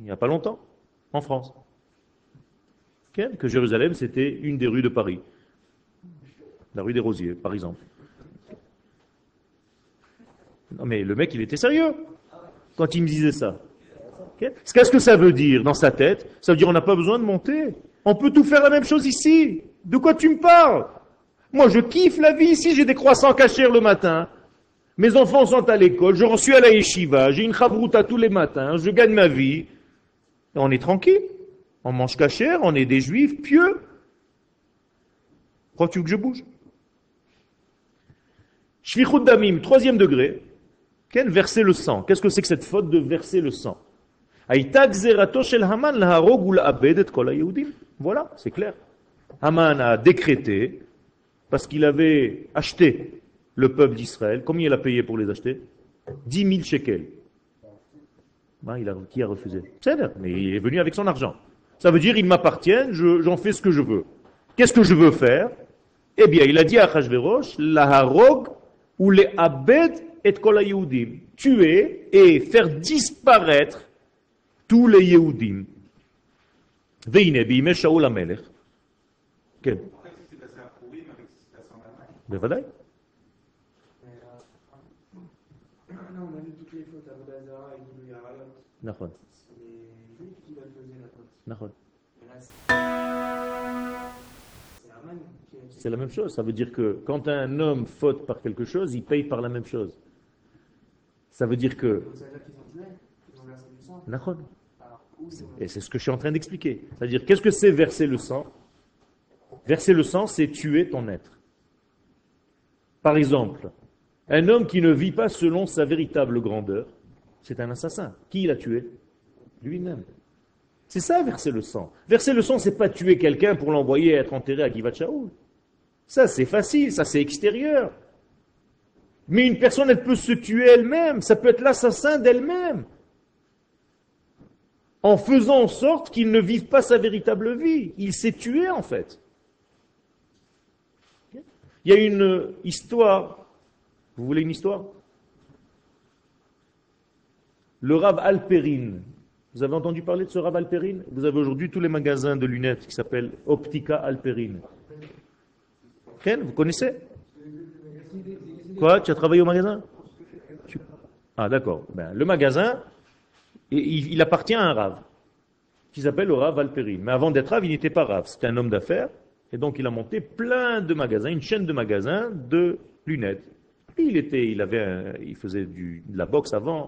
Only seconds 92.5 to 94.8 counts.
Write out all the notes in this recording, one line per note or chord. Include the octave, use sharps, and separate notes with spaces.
B3 E4 A6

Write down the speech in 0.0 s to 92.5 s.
n'y a pas longtemps, en France. Que Jérusalem c'était une des rues de Paris. La rue des Rosiers, par exemple. Non mais le mec il était sérieux quand il me disait ça. Qu'est-ce que ça veut dire dans sa tête? Ça veut dire on n'a pas besoin de monter. On peut tout faire la même chose ici. De quoi tu me parles? Moi, je kiffe la vie ici. J'ai des croissants cachés le matin. Mes enfants sont à l'école. Je suis à la yeshiva. J'ai une chabrouta tous les matins. Je gagne ma vie. On est tranquille. On mange cachère. On est des juifs pieux. Crois-tu que je bouge? Shvichut damim, troisième degré. Quel verser le sang? Qu'est-ce que c'est que cette faute de verser le sang? Voilà, c'est clair. Haman a décrété, parce qu'il avait acheté le peuple d'Israël, combien il a payé pour les acheter 10 000 shekels. Ben, il a, qui a refusé mais il est venu avec son argent. Ça veut dire, il m'appartient, j'en fais ce que je veux. Qu'est-ce que je veux faire Eh bien, il a dit à Achashverosh, la harog ou les abed et kol tuer et faire disparaître tous les Yehudim. והנה, בימי שאול המלך, כן. בוודאי. C'est la